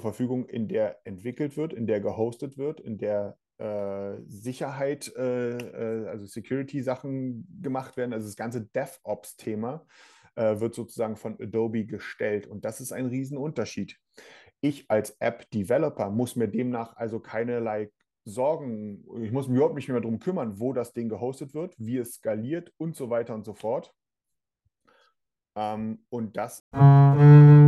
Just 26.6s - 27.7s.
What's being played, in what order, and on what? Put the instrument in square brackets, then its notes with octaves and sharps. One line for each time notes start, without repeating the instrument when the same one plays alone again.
[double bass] C#3
D3